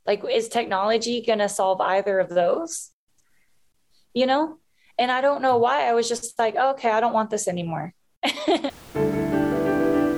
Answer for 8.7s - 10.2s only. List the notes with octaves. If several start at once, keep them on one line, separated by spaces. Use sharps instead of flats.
D2 D3 G3 E4 A4
E4 A4
D4 G4
B3 E4
D4 G4
B3 E4
D4 G4